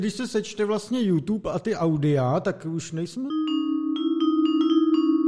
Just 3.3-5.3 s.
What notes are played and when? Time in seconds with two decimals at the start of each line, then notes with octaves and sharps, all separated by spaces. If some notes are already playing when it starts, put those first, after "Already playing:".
Already playing: D#4
3.48 C#4
3.96 E4
4.21 D#4
4.45 C#4
4.61 E4
4.70 D#4
4.94 C#4